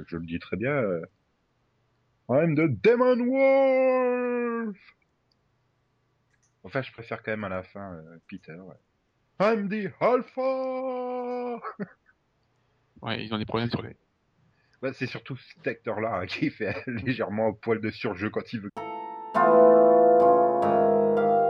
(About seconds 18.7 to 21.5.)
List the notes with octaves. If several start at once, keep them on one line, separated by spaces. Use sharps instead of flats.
A4 A#5
E3 A3 B3 F4
C#3 F4
G#2 D#3 E5 A#5
G4 F5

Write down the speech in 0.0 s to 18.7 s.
Je le dis très bien. euh, I'm the Demon Wolf Enfin, je préfère quand même à la fin Peter. Ouais. I'm the Alpha Ouais, ils ont des problèmes sur les. bah, C'est surtout cet acteur-là hein, qui fait légèrement poil de surjeu quand il veut